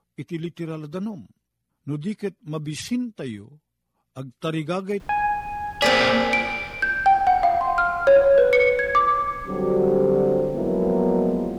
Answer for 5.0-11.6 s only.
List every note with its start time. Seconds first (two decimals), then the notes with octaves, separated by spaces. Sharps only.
5.09 G#5
5.82 A#3 C4 G#4 D5 B6
6.33 D7
6.82 G6
7.06 G5
7.27 F#5
7.43 F5
7.61 C6
7.78 F6
8.07 C#5
8.38 B4
8.53 C#7
8.79 G#6
8.95 D6
9.47 D3 F#3 G3 C4 F#4 G4
10.54 F3 F#3 G#3 A#3 B3 E4